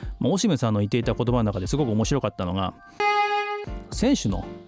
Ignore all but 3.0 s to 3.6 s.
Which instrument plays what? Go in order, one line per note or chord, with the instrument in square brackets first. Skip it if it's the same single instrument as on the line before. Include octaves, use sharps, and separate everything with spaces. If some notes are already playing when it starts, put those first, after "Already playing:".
Already playing: [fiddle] G#4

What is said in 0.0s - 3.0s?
まあ、オシムさんの言っていた言葉の中ですごく面白かったのが